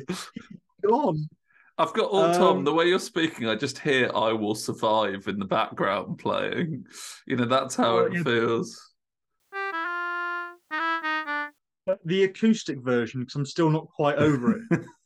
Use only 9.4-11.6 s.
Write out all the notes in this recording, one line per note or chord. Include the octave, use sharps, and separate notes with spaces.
G4
E4
F4
D#4
E4
D#4
D4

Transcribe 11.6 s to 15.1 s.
The acoustic version, because I'm still not quite over it.